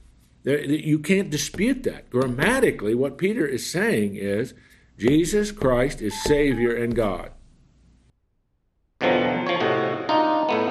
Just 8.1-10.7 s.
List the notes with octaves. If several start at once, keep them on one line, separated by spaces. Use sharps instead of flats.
E2 B2 D3 F3 F#3 C4
F3 C#5
A2 C3 F#4 D#5
D4 D#4 F4
A2 A3 B3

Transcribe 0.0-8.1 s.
There, you can't dispute that. Grammatically, what Peter is saying is Jesus Christ is Savior and God.